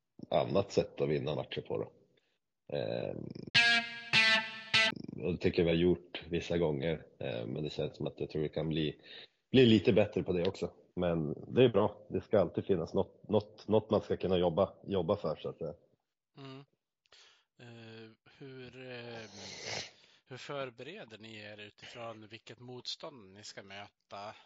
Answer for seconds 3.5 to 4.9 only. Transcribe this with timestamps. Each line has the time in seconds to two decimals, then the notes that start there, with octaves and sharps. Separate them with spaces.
3.56 A#3
4.15 A3
4.75 A3